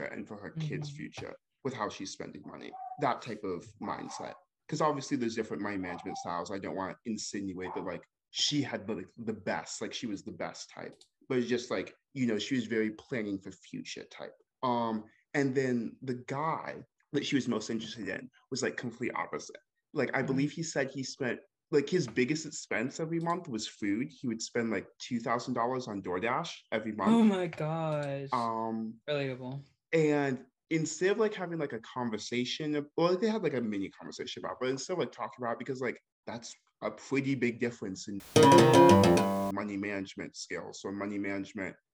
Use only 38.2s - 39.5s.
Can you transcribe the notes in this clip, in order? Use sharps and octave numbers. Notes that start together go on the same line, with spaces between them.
D#3
C#3
F3
C3 D#3
C#3 F3
G2
F2
G2